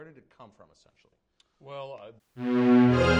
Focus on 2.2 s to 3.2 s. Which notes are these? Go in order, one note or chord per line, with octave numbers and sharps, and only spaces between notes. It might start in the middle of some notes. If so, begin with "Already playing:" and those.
B2
E2 G#4 C5 F6